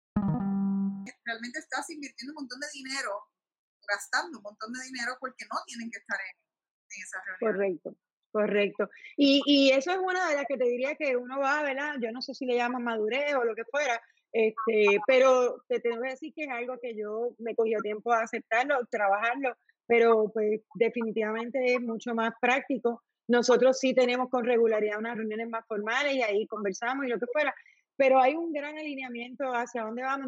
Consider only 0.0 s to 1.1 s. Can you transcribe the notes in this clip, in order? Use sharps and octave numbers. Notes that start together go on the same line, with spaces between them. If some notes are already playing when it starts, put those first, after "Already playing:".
G#3
G3
D#3
B3
G3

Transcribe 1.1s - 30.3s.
realmente estás invirtiendo un montón de dinero, gastando un montón de dinero porque no tienen que estar en, en esas reuniones. Correcto. Correcto. Y, y, eso es una de las que te diría que uno va, ¿verdad? Yo no sé si le llaman madurez o lo que fuera, este, pero te tengo que decir que es algo que yo me cogió tiempo a aceptarlo, trabajarlo, pero pues definitivamente es mucho más práctico. Nosotros sí tenemos con regularidad unas reuniones más formales y ahí conversamos y lo que fuera, pero hay un gran alineamiento hacia dónde vamos.